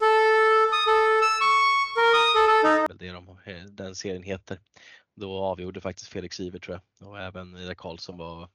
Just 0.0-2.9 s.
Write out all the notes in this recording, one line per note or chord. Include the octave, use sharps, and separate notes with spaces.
A4
D#6
A4
E6
C#6
A#4
D#6
A4
A4
D#4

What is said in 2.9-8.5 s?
väl det de, eh, den serien heter. Då avgjorde faktiskt Felix Iver tror jag och även Ida Karlsson var